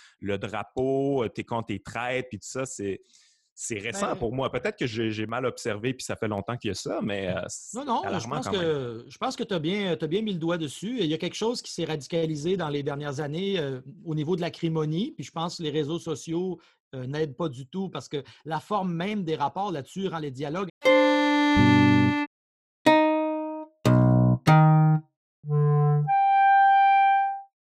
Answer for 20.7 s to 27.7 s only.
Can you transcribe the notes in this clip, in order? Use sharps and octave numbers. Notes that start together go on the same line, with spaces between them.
D4 C5
G2 B2
D#4
B1
D#3
D3
G5